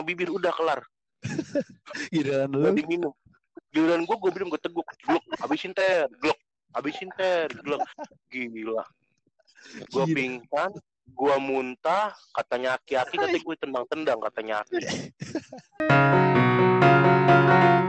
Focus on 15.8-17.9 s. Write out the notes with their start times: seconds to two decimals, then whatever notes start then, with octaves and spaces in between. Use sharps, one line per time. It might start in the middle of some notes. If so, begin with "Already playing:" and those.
Already playing: D#4
15.90 C#3
16.13 F#3
16.35 B2
16.59 F#3
16.82 C#3 F4
17.04 F#3
17.28 C#3 F4
17.47 F#3 F#4
17.61 F4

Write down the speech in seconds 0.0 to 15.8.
bibir udah kelar. Giliran lu. Diminum. Giliran gue gue bilang gue teguk. Glok habisin ter. Glok habisin ter. Glok gila. Gue Gila. pingsan gue muntah katanya aki-aki katanya gue tendang-tendang katanya aki